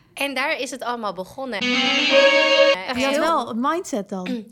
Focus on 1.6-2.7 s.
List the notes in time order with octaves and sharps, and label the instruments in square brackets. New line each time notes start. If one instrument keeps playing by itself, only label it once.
[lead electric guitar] B3
C4
C#4
D4
[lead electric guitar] D#4 [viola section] C#5